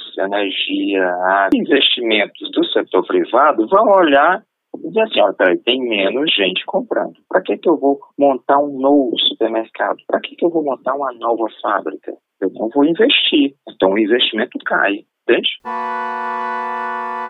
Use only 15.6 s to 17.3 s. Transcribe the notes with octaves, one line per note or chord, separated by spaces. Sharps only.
A#3 F#4 B4 A5